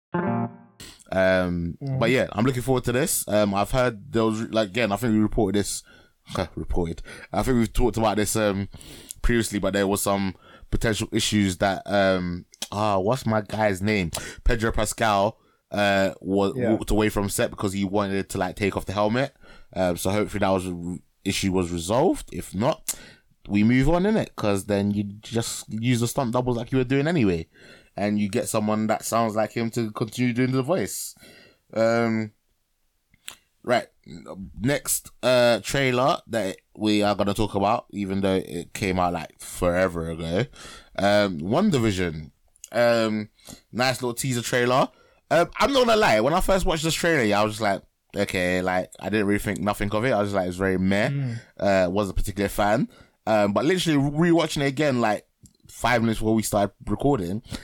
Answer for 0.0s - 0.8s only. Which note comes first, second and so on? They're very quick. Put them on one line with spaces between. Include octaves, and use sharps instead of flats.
F3 G#3 G3 A#2